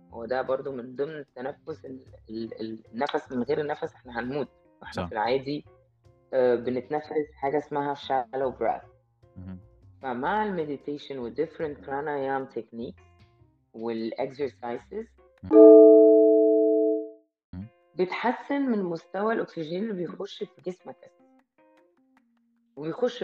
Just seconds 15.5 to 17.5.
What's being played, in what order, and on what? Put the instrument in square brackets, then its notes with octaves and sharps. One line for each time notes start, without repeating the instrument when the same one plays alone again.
[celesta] D#4 A4 E5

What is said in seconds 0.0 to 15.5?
هو ده برضو من ضمن التنفس ال- ال- ال- النفس من غير النفس إحنا هنموت. إحنا في العادي آه، بنتنفس حاجة اسمها shallow breath. فمع ال meditation وال different pranayam techniques وال exercises.